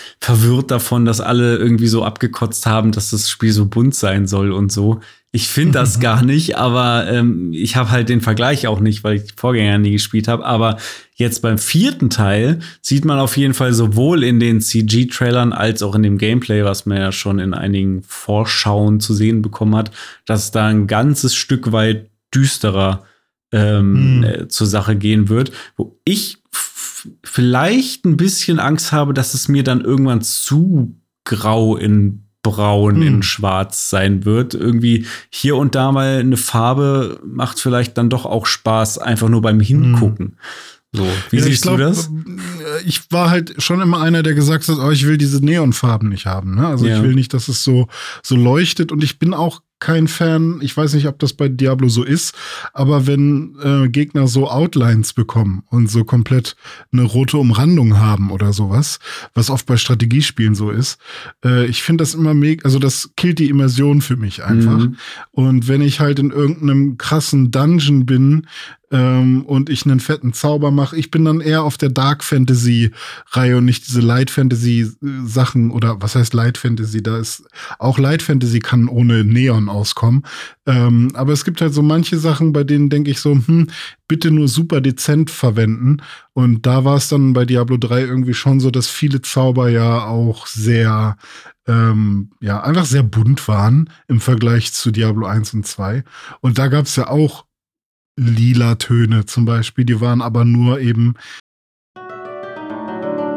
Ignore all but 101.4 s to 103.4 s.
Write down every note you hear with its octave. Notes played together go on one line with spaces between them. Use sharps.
F#4
E5
D5
G4
D#4
A2
F#3
D3
D4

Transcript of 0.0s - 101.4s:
verwirrt davon, dass alle irgendwie so abgekotzt haben, dass das Spiel so bunt sein soll und so. Ich finde das gar nicht, aber ähm, ich habe halt den Vergleich auch nicht, weil ich die Vorgänger nie gespielt habe. Aber jetzt beim vierten Teil sieht man auf jeden Fall sowohl in den CG-Trailern als auch in dem Gameplay, was man ja schon in einigen Vorschauen zu sehen bekommen hat, dass da ein ganzes Stück weit düsterer ähm, Hm. äh, zur Sache gehen wird, wo ich vielleicht ein bisschen Angst habe, dass es mir dann irgendwann zu grau in braun Hm. in schwarz sein wird. Irgendwie hier und da mal eine Farbe macht vielleicht dann doch auch Spaß, einfach nur beim Hingucken. So, wie Ja, ich siehst glaub, du das? äh, Ich war halt schon immer einer, der gesagt hat, oh, ich will diese Neonfarben nicht haben. Ne? Also Ja. ich will nicht, dass es so, so leuchtet. Und ich bin auch kein Fan, ich weiß nicht, ob das bei Diablo so ist, aber wenn äh, Gegner so Outlines bekommen und so komplett eine rote Umrandung haben oder sowas, was oft bei Strategiespielen so ist, äh, ich finde das immer mega, also das killt die Immersion für mich einfach. Mhm. Und wenn ich halt in irgendeinem krassen Dungeon bin ähm, und ich einen fetten Zauber mache, ich bin dann eher auf der Dark Fantasy Reihe und nicht diese Light Fantasy äh, oder was heißt Light Fantasy? Da ist auch Light Fantasy kann ohne Neon auskommen. Ähm, aber es gibt halt so manche Sachen, bei denen denke ich so, hm, bitte nur super dezent verwenden. Und da war es dann bei Diablo 3 irgendwie schon so, dass viele Zauber ja auch sehr ähm, ja, einfach sehr bunt waren im Vergleich zu Diablo 1 und 2. Und da gab es ja auch lila Töne zum Beispiel, die waren aber nur eben